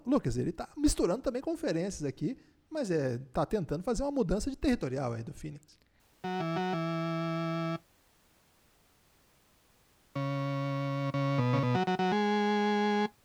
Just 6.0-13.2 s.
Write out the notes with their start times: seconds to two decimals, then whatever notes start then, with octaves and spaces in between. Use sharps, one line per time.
6.24 F#3
6.40 E3
6.56 F#3
6.73 E3
10.15 C#3
11.14 C#3
11.38 B2
11.53 C#3
11.63 B2
11.75 F#3
11.87 F#3
11.99 F#3
12.12 G#3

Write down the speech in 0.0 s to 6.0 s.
Lucas, ele tá misturando também conferências aqui, mas é, tá tentando fazer uma mudança de territorial aí do Phoenix.